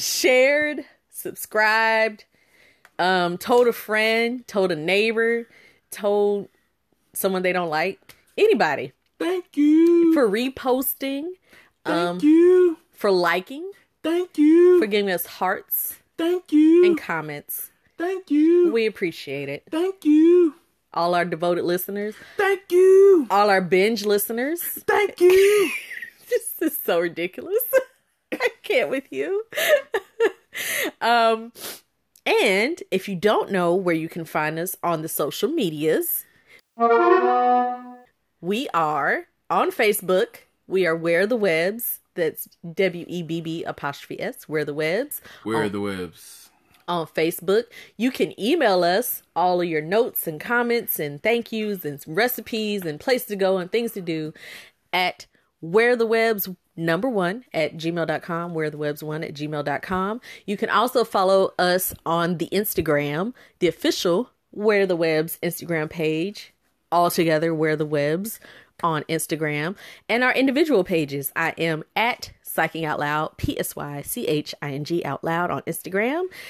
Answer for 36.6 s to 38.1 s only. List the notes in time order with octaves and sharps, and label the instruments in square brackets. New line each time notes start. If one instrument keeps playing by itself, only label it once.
[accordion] A#3
A#4
F4
F#4
B3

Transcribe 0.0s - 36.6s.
shared, subscribed, um, told a friend, told a neighbor, told someone they don't like, anybody, Thank you. for reposting, Thank you. for liking, Thank you. for giving us hearts Thank you. and comments. Thank you. We appreciate it. Thank you. All our devoted listeners, Thank you. all our binge listeners. Thank you. this is so ridiculous. I can't with you. um, and if you don't know where you can find us on the social medias,